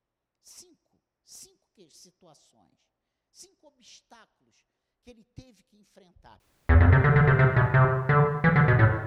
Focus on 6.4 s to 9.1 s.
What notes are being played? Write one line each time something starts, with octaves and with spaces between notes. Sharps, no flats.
E2
F2
C3
D3
D3
C3
C3
B2
C3
D3
E3
D3
B2
A2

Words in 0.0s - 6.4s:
Cinco. Cinco situações. Cinco obstáculos que ele teve que enfrentar.